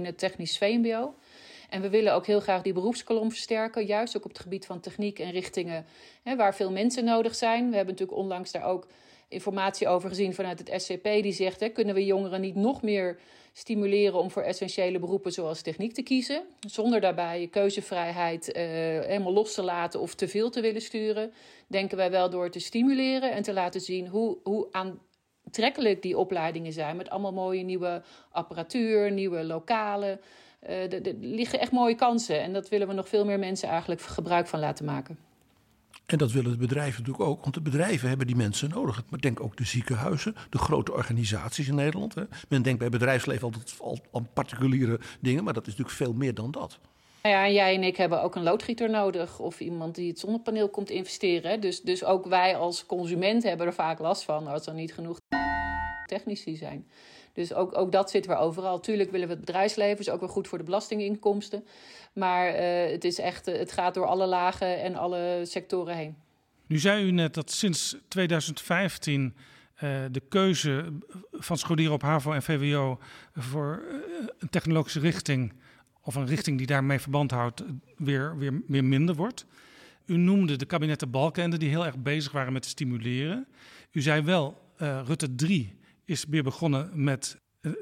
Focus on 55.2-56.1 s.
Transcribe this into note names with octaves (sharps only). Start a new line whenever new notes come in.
D#1 C#4 F5 F#5 A5 B5 F#6 A#6